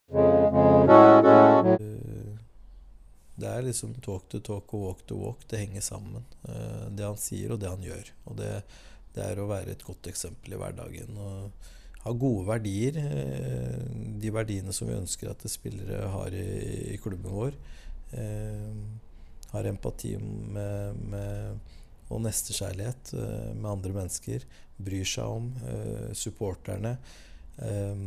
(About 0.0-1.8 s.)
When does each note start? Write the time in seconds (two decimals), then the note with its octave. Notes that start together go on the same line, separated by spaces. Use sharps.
0.11 F2 C#3 G#3
0.48 F2 C#3 G#3
0.86 A2 G#3 C#4 F#4 A4
1.22 A2 G#3 C#4 F#4 A4
1.59 A2 F#3